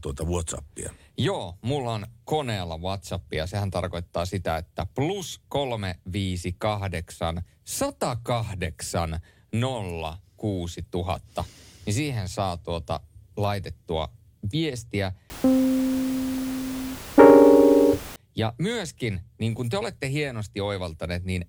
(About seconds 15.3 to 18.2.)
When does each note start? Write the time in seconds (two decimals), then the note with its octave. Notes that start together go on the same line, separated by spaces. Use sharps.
15.44 C4
17.18 C#4 D4 G4 G#4 A#4 C#5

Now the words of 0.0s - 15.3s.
tuota Whatsappia. Joo, mulla on koneella WhatsAppia. Sehän tarkoittaa sitä, että plus 358 108 06000. Niin siihen saa tuota laitettua viestiä.